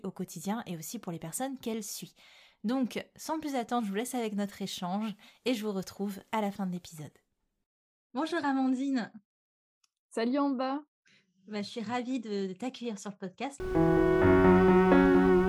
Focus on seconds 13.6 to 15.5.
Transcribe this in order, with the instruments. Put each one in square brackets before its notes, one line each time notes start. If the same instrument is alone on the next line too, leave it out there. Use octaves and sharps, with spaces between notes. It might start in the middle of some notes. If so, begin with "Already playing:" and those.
Already playing: [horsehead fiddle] F#4
[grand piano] E3
E3
F#2
F#3
F#3
C#4
F#3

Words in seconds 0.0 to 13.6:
au quotidien et aussi pour les personnes qu'elle suit. Donc sans plus attendre, je vous laisse avec notre échange et je vous retrouve à la fin de l'épisode. Bonjour Amandine. Salut en bas. Bah, je suis ravie de, t'accueillir sur le podcast.